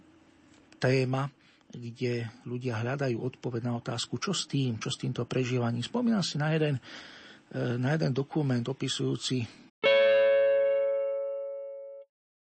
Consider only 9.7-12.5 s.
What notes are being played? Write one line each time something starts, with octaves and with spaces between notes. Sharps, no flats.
A4 C#5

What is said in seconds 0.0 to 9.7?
téma, kde ľudia hľadajú odpoveď na otázku, čo s tým, čo s týmto prežívaním. Spomínam si na jeden, e, na jeden dokument opisujúci